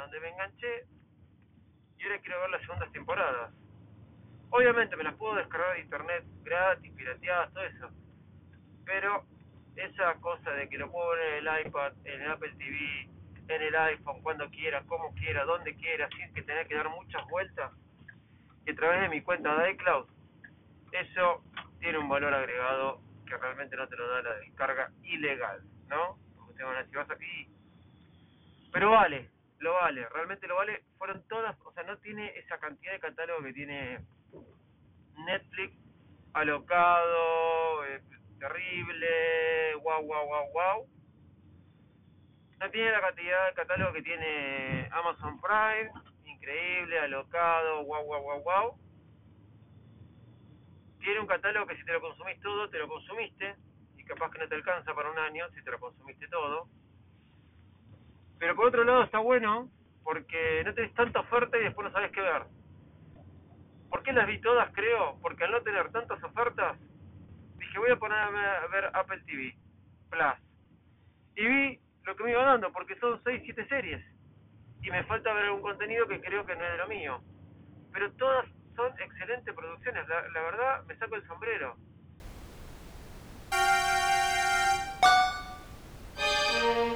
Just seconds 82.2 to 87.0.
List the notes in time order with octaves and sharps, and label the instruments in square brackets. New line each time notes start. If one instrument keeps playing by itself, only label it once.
[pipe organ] F#4 F5 F6 [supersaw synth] G5
[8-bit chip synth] F#5 D6 F#6
[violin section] G#4 D5 D#6 G6
A#3